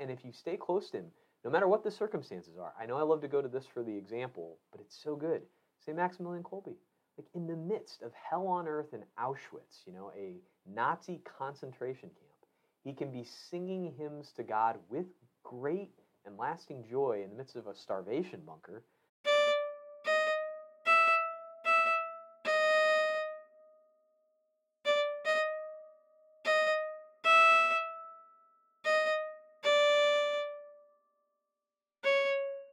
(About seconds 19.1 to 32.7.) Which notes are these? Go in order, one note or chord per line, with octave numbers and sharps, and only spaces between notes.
D5
D#5
E5
E5
D#5
D5
D#5
D#5
E5
D#5
D5
C#5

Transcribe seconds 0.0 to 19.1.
And if you stay close to him, no matter what the circumstances are, I know I love to go to this for the example, but it's so good. Say Maximilian Kolbe. Like, in the midst of hell on earth in Auschwitz, you know, a Nazi concentration camp, he can be singing hymns to God with great and lasting joy in the midst of a starvation bunker